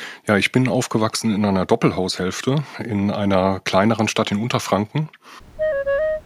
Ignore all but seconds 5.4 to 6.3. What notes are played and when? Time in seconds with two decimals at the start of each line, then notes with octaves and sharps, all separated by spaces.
5.59 D#5
5.72 C#5
5.86 C#5
5.99 D#5